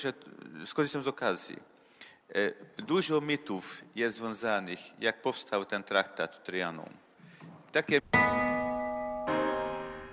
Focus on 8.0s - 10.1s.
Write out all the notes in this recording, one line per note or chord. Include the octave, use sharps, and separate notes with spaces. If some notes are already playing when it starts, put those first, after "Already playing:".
B3 D#5 G#5 D6 B6
D#2 D#3 C4